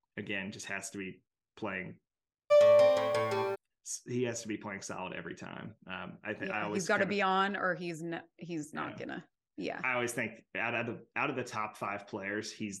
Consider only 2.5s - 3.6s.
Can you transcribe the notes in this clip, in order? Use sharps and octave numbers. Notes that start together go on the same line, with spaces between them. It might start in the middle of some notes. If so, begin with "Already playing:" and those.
Already playing: D5
A2
C4
A2
A2
G3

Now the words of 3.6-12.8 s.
He has to be playing solid every time. Um, I think I always he's got to be on or he's not he's not Yeah. gonna yeah I always think out of the out of the top five players, he's